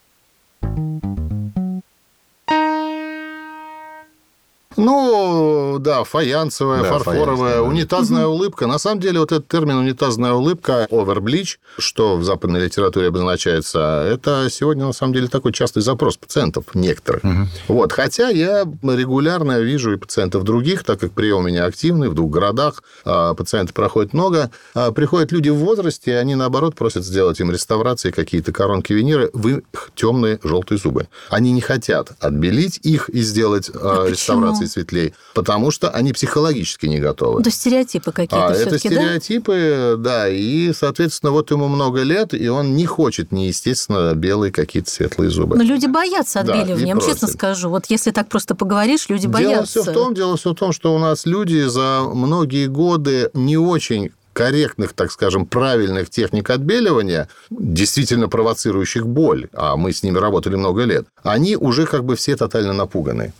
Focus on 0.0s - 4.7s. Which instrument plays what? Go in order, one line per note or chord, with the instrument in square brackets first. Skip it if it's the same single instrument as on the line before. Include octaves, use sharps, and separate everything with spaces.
[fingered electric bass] G#1
D#3
G2
D#2
G#2
F#3
[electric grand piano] D#4 A#5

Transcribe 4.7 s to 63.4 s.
Ну, да, фаянсовая, Да, фарфоровая, фаянсовая, да. унитазная улыбка. На самом деле вот этот термин «унитазная улыбка», overbleach, что в западной литературе обозначается, это сегодня, на самом деле, такой частый запрос пациентов некоторых. Угу. Вот. Хотя я регулярно вижу и пациентов других, так как прием у меня активный, в двух городах, а пациенты проходят много. А приходят люди в возрасте, и они, наоборот, просят сделать им реставрации, какие-то коронки виниры в их темные желтые зубы. Они не хотят отбелить их и сделать а реставрации светлее, потому что они психологически не готовы. Это стереотипы какие-то а, Это стереотипы, да? да, и, соответственно, вот ему много лет, и он не хочет неестественно белые какие-то светлые зубы. Но люди боятся отбеливания, да, я вам честно скажу. Вот если так просто поговоришь, люди дело боятся. Все в том, дело все в том, что у нас люди за многие годы не очень корректных, так скажем, правильных техник отбеливания, действительно провоцирующих боль, а мы с ними работали много лет, они уже как бы все тотально напуганы.